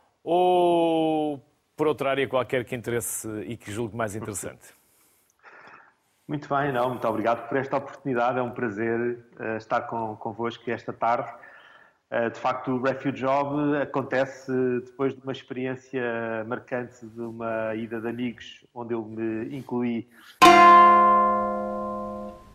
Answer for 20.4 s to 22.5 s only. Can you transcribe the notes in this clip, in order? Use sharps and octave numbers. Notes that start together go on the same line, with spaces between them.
G#2 F4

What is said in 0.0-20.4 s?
ou por outra área qualquer que interesse e que julgue mais interessante? Muito bem, não, muito obrigado por esta oportunidade. É um prazer uh, estar com, convosco esta tarde. Uh, de facto, o Refuge Job acontece depois de uma experiência marcante de uma ida de amigos, onde eu me incluí